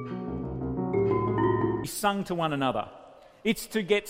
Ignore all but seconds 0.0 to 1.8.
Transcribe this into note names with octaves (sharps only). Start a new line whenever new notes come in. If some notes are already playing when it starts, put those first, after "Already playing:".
Already playing: B2 G#4
F#3
C2
C2
C2
F#3
A2 G4
A2 F#4
G#3 F#4
E4
A2 F4
A2 E4